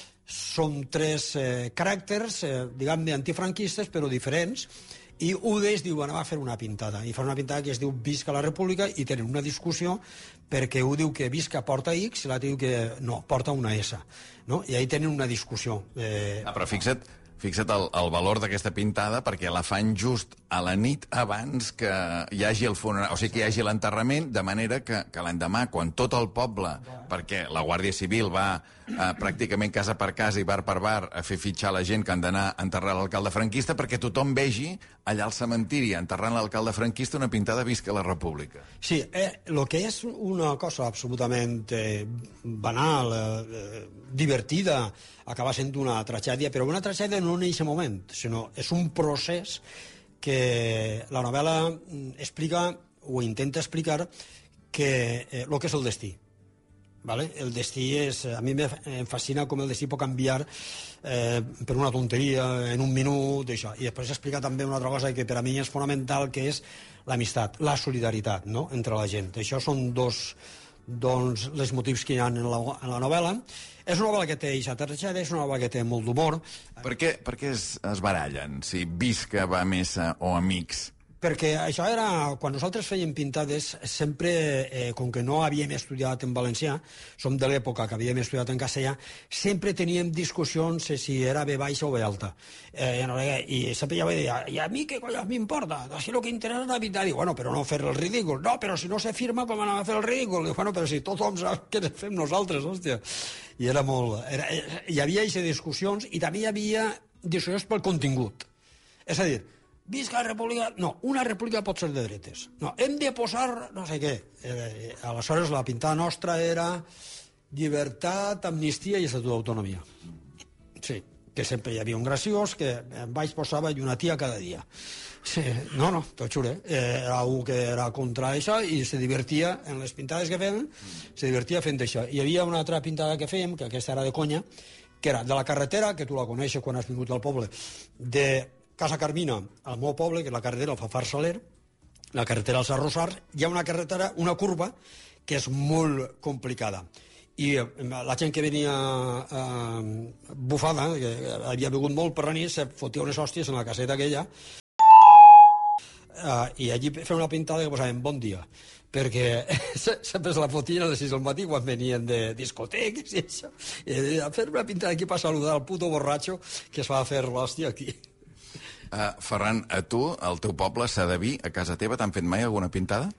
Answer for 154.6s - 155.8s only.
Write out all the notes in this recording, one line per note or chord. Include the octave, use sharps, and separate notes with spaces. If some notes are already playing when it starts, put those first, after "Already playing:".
A5
B5
G#5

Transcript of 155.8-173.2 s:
eh, i allí feia una pintada que posaven bon dia perquè sempre se la fotien a les 6 del matí quan venien de discoteques i això. I a fer una pintada aquí per saludar al puto borratxo que es va fer l'hòstia aquí. Uh, Ferran, a tu, al teu poble, Sadaví, a casa teva, t'han fet mai alguna pintada?